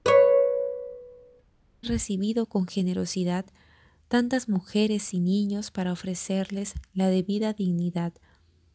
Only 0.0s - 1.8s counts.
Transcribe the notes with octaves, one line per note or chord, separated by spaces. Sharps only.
B4 C#5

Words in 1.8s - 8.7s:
recibido con generosidad tantas mujeres y niños para ofrecerles la debida dignidad.